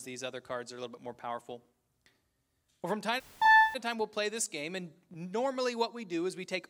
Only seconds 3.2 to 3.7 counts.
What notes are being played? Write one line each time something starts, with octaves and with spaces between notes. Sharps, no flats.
A5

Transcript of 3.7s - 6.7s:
to time, we'll play this game, and normally what we do is we take